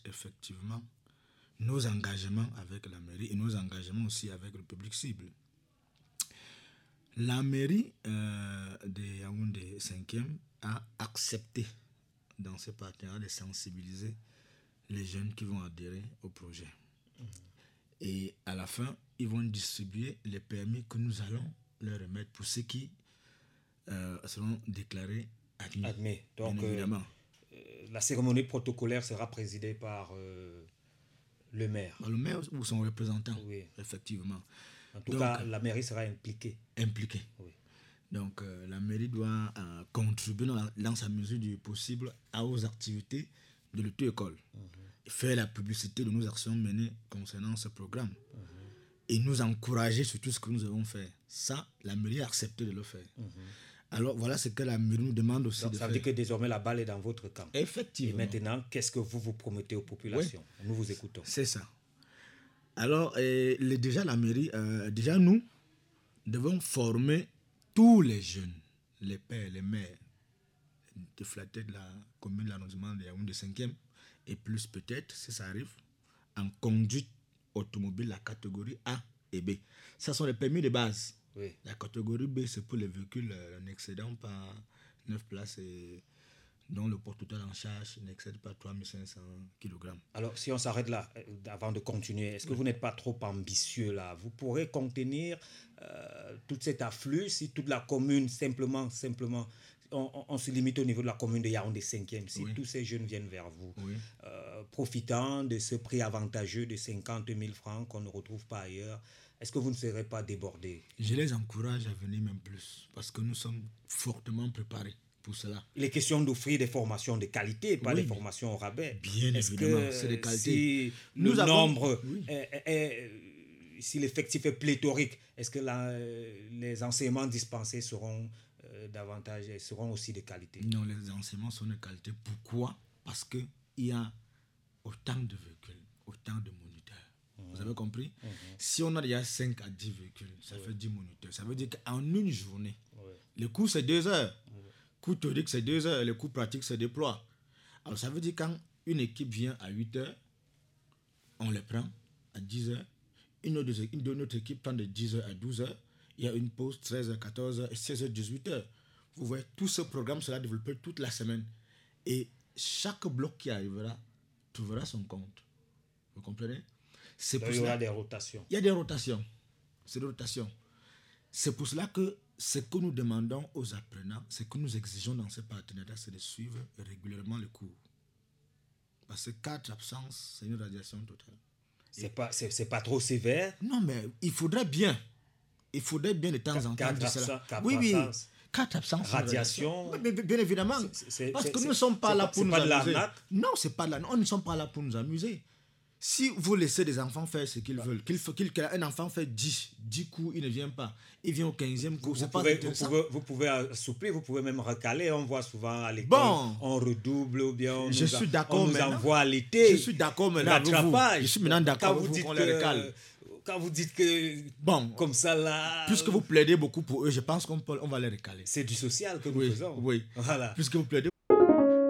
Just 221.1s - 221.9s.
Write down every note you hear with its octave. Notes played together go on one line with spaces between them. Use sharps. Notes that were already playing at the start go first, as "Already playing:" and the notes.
G#4
F4
D#4
C#4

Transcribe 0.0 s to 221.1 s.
effectivement nos engagements avec la mairie et nos engagements aussi avec le public cible. La mairie euh, de Yaoundé 5e a accepté dans ce partenariat de sensibiliser les jeunes qui vont adhérer au projet. Mmh. Et à la fin, ils vont distribuer les permis que nous allons leur remettre pour ceux qui euh, seront déclarés admis. Donc, euh, euh, la cérémonie protocolaire sera présidée par euh, le maire. le maire ou son représentant, oui. effectivement. En tout cas, la mairie sera impliquée. Impliquée. Oui. Donc, euh, la mairie doit euh, contribuer dans, sa mesure du possible aux activités de l'auto-école. Mhm. Faire la publicité de nos actions menées concernant ce programme. Mhm. Et nous encourager sur tout ce que nous avons fait. Ça, la mairie a accepté de le faire. Mhm. Alors voilà ce que la mairie nous demande aussi de. Ça veut dire que désormais la balle est dans votre camp. Effectivement. Et maintenant, qu'est-ce que vous vous promettez aux populations Nous vous écoutons. C'est ça. Alors, déjà la mairie, euh, déjà nous devons former tous les jeunes, les pères, les mères, de flatter de la commune de l'arrondissement de Yaoundé 5e, et plus peut-être, si ça arrive, en conduite automobile, la catégorie A et B. Ce sont les permis de base. La catégorie B, c'est pour les véhicules euh, n'excédant pas 9 places et dont le poids total en charge n'excède pas 3500 kg. Alors, si on s'arrête là, euh, avant de continuer, est-ce que vous n'êtes pas trop ambitieux là? Vous pourrez contenir euh, tout cet afflux si toute la commune, simplement, simplement, on, se limite au niveau de la commune de Yaoundé 5e, si tous ces jeunes viennent vers vous, profitant de ce prix avantageux de 50 000 francs qu'on ne retrouve pas ailleurs, est-ce que vous ne serez pas débordé? Je les encourage à venir même plus, parce que nous sommes fortement préparés pour cela. Il est question d'offrir des formations de qualité, pas des formations au rabais. Bien évidemment, c'est de qualité. Si nous le nombre, si l'effectif est pléthorique, est-ce que les enseignements dispensés seront euh, davantage, seront aussi de qualité Non, les enseignements sont de qualité. Pourquoi? Parce qu'il y a autant de véhicules, autant de moniteurs vous avez compris? Mhm. Si on a déjà 5 à 10 véhicules, ça fait 10 moniteurs. Ça veut dire qu'en une journée, le coût c'est 2 heures. Le coût théorique c'est 2 heures, le coût pratique se déploie. Alors ça veut dire quand une équipe vient à 8 heures, on les prend à 10 heures. Une autre, une autre équipe prend de 10 heures à 12 heures. Il y a une pause 13 h 14 h et 16 h 18 heures. Vous voyez, tout ce programme sera développé toute la semaine. Et chaque bloc qui arrivera trouvera son compte. Vous comprenez? C'est pour il y aura des rotations. Il y a des rotations. C'est des rotations. C'est pour cela que ce que nous demandons aux apprenants, ce que nous exigeons dans ces partenariats, c'est de suivre régulièrement le cours. Parce que quatre absences, c'est une radiation totale. C'est pas, c'est, pas trop sévère? Non, mais il faudrait bien. Il faudrait bien de temps en temps. Quatre, absences. oui, oui. Quatre absences. Radiation. Bien, évidemment. parce que nous ne sommes pas là pour nous amuser. Non, c'est pas là. On ne sommes pas là pour nous amuser. Si vous laissez des enfants faire ce qu'ils bah. veulent, qu'il faut qu'un enfant fait 10, 10 coups, il ne vient pas. Il vient au 15e coup. Vous, pouvez, vous, pouvez, vous pouvez assouplir, vous pouvez même recaler. On voit souvent à l'école, bon, on redouble ou bien on je nous, suis on nous envoie à l'été. Je suis d'accord maintenant. Je suis maintenant d'accord avec vous qu'on les recale quand vous dites que bon, comme ça là. Puisque vous plaidez beaucoup pour eux, je pense qu'on on va les recaler. C'est du social que nous oui, faisons. Oui. Voilà. Puisque vous plaidez